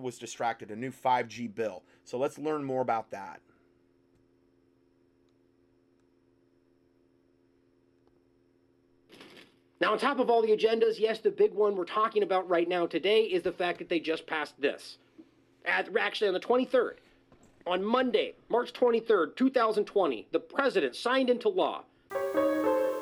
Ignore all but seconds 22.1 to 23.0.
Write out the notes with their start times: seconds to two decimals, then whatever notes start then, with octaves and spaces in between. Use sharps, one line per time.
22.11 G4 C#5
22.34 D#4 C#5
22.64 A4 C5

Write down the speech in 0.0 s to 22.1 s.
was distracted a new 5G bill. So let's learn more about that. Now, on top of all the agendas, yes, the big one we're talking about right now today is the fact that they just passed this. At, actually, on the 23rd, on Monday, March 23rd, 2020, the president signed into law